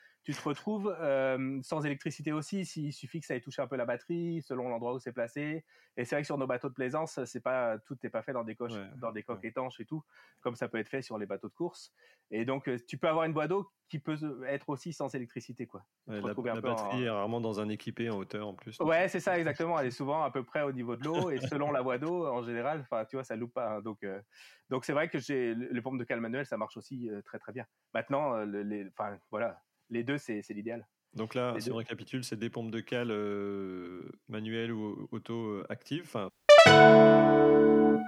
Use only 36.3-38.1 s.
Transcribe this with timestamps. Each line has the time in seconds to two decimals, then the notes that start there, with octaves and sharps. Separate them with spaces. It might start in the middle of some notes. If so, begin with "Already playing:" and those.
36.49 D5
36.58 E5
36.66 D2 D3 A3 E4 F#5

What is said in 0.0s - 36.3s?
tu te retrouves euh, sans électricité aussi. Il suffit que ça ait touché un peu la batterie selon l'endroit où c'est placé. Et c'est vrai que sur nos bateaux de plaisance, c'est pas tout n'est pas fait dans des coches, dans des coques étanches et tout, comme ça peut être fait sur les bateaux de course. Et donc euh, tu peux avoir une voie d'eau qui peut être aussi sans électricité quoi. la, batterie est rarement dans un équipé en hauteur en plus. Ouais, c'est ça exactement. Elle est souvent à peu près au niveau de l'eau et selon la voie d'eau en général, enfin tu vois, ça loupe pas. Hein. donc euh, donc c'est vrai que j'ai les pompes de cale manuel, ça marche aussi très très bien. Maintenant, les, enfin voilà les deux, c'est l'idéal. Donc là, si on récapitule, c'est des pompes de cale euh, manuelles ou auto-actives, enfin